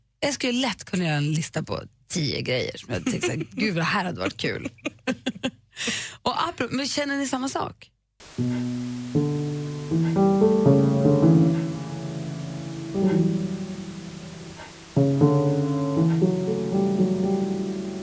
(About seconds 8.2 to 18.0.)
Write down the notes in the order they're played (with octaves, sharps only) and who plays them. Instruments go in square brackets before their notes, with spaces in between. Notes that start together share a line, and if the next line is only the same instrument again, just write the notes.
[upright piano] B2
D3
E3
G3
A3
C#3
D3
E3
G3
F#3
E3
F#3
C#3
D3
E3
F#3
A3
G3
F#3
G3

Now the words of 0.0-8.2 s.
Jag skulle lätt kunna göra en lista på tio grejer som jag tänkte, gud vad det här hade varit kul. Och men känner ni samma sak?